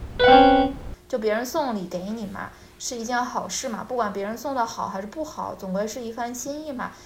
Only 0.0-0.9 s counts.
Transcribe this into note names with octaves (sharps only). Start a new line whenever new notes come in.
C4 C#4 B4 F#5